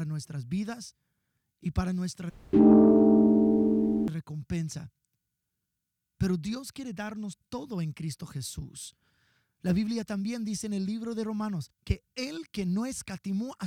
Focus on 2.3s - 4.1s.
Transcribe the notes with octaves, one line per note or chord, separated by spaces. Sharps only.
A3 D4 D#4 G4